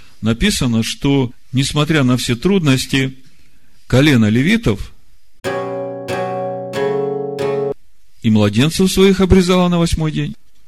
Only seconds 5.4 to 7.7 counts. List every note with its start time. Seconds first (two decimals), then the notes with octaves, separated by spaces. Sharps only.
5.44 B2 F#3 C#4 G4
6.08 B2 F#3 C#4 G4
6.73 C#3 F#3 A3
7.39 C#3 F#3 A3